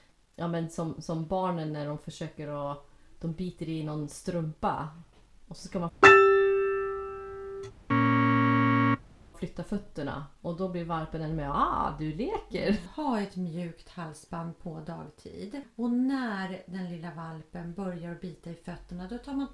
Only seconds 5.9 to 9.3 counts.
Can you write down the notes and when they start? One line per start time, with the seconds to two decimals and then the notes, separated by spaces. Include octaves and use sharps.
6.03 G4 E6 A6 E7
7.90 A#2 C#4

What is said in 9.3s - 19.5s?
flytta fötterna. Och då blir valpen med ah, du leker. Ha ett mjukt halsband på dagtid. Och när den lilla valpen börjar bita i fötterna då tar man